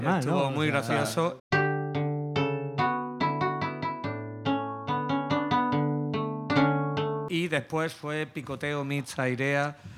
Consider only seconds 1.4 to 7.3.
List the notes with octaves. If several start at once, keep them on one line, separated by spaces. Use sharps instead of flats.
D3 G4
D3
C#3 A4
B3 F#4
D3 E4
F#4
B3 E4
E4
A2 D4
A3 C#4
D3 B3
C#4
B3 D4
B3
D3
A3
D4
D3 C#4
A3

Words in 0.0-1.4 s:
mal, Estuvo ¿no? muy O sea, gracioso.